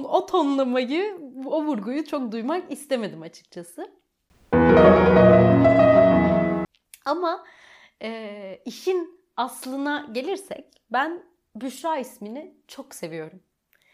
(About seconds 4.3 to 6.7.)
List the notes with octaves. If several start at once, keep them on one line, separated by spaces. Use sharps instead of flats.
E2 B4
F#3 A#4
D#5
F#3 C#5
A#4
F#3 B4
A#2 D#5
A#2 E5
F#2
F#2 E5
F#2 D#5
F#3 E5
E2
E2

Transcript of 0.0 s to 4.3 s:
o tonlamayı o vurguyu çok duymak istemedim açıkçası.